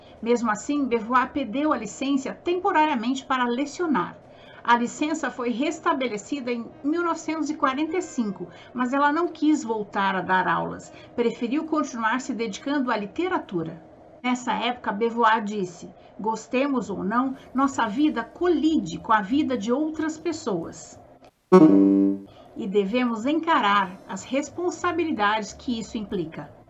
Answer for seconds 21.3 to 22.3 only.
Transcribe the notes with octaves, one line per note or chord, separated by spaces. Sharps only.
F#3
D#3
G2